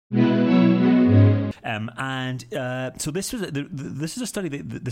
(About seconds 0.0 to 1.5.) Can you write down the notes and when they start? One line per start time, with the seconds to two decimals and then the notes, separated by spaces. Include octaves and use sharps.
0.10 B2 G#3 B3 E4 B4
0.41 B2 F#3 E4 C#5 E5
0.73 G#3 B3 F#4
1.05 G#2 G#3 C#4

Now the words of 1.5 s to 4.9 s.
Um, and uh, so this was the, the, this is a study that the, the